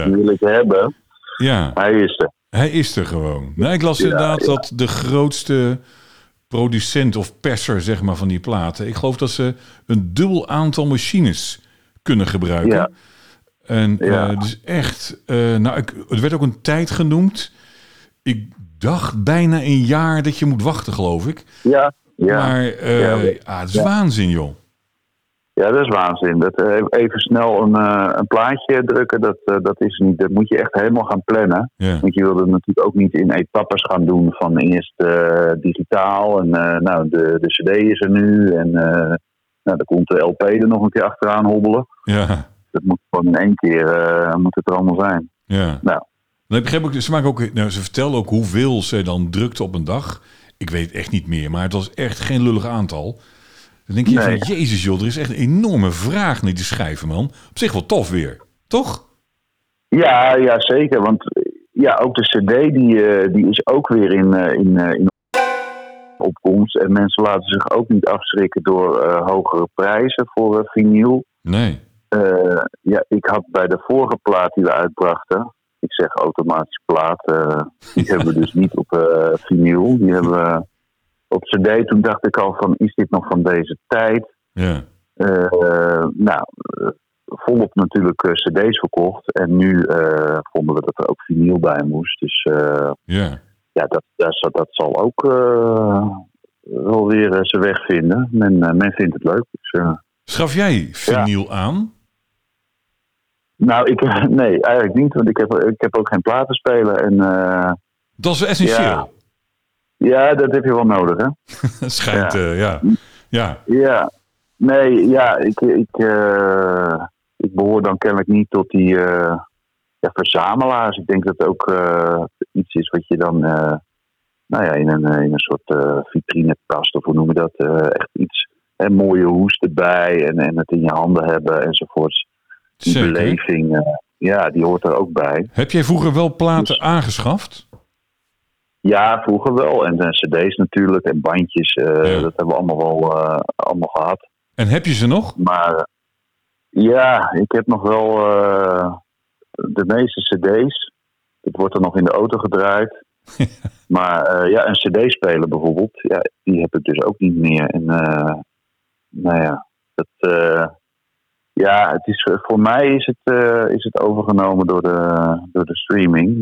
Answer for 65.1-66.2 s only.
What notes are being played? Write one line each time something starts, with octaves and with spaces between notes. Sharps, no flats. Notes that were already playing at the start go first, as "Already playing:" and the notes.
B3 C5 F#5 G5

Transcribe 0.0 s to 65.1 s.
Die wil ik hebben. ja. Hij is er. Hij is er gewoon. Nou, ik las inderdaad dat de grootste producent of perser zeg maar, van die platen... ik geloof dat ze een dubbel aantal machines kunnen gebruiken. Ja. En eh, dus echt... eh, nou, ik, er werd ook een tijd genoemd. Ik dacht bijna een jaar dat je moet wachten, geloof ik. Ja, ja. Maar eh, Ja. ah, het is waanzin, joh. Ja, dat is waanzin. Dat, eh, even snel een, eh, een plaatje drukken, dat, eh, dat is niet. Dat moet je echt helemaal gaan plannen. Want je wil het natuurlijk ook niet in etappes gaan doen van eerst eh, digitaal en eh, nou, de, de CD is er nu en eh, nou, dan komt de LP er nog een keer achteraan hobbelen. Ja, Dat moet gewoon in één keer eh, moet het er allemaal zijn. ja. Nou, Dan begrijp ik, ze, maken ook, nou, ze vertellen ook hoeveel ze dan drukte op een dag. Ik weet echt niet meer, maar het was echt geen lullig aantal. Dan denk je Nee. van, jezus joh, er is echt een enorme vraag naar die schrijven, man. Op zich wel tof weer, toch? Ja, ja, zeker. Want ja, ook de CD die, eh, die is ook weer in, eh, in, eh, in